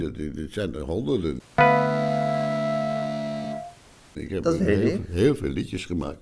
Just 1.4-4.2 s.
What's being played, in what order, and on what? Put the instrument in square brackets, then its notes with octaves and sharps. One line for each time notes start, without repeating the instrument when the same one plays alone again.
[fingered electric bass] D3 A3 [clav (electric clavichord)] B3 B4 [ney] E5 [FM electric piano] F5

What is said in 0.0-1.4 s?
Dat, het zijn er honderden.